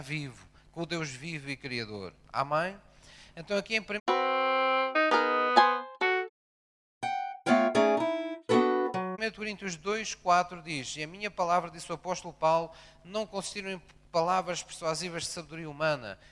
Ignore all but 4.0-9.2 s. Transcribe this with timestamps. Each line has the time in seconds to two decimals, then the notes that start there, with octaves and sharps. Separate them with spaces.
4.08 C4 F#4 B4
4.95 D#4
5.11 B3 D#4 G#4 A#4
5.56 C5 G#5 A5
6.01 F#4 A4
7.03 F#5 G5
7.46 A3 B3 F4 C#5 F5 G5
7.75 A3 C#4 D#4 G#4 D5
7.97 D#4 E4
8.49 B3 D4 D#4 F#4 A4 B4
8.94 F#3